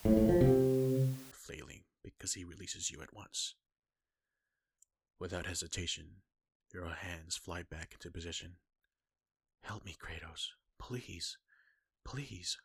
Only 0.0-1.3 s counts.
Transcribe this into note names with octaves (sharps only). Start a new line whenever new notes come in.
A2
A2
F3
C3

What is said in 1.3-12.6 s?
flailing because he releases you at once. Without hesitation, your hands fly back into position. Help me, Kratos. Please. Please,